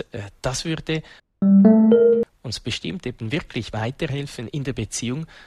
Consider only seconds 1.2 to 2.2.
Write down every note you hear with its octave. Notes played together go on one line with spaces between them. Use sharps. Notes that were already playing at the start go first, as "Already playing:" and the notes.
G3
A3
A#4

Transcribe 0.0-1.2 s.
Äh, das würde